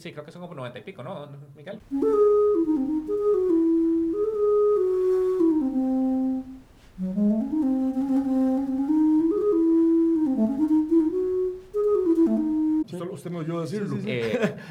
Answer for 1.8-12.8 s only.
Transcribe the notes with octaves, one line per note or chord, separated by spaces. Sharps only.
C#4
A4
G#4
E4
D#4
C4
D#4
G#4
G#4
F#4
E4
G#4
A4
G#4
F#4
E4
D#4
C4
C4
F#3
G#3
A3
C#4
D#4
C4
C4
C#4
C4
C#4
C4
C#4
C4
C#4
D#4
E4
G#4
F#4
G#4
E4
D#4
C4
A3
C#4
D#4
D#4
E4
D#4
F#4
G#4
G#4
F#4
E4
E4
A3
D#4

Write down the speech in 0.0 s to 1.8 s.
Sí, creo que son como 90 y pico, ¿no, Miguel?